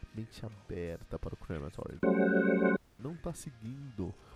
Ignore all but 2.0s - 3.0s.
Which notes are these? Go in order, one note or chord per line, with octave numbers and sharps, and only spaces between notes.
F#3 G3 A3 C#4 C5 F#5